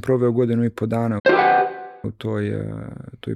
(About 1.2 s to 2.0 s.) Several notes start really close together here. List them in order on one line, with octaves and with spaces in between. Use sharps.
C5 F4 G4 B4 F#5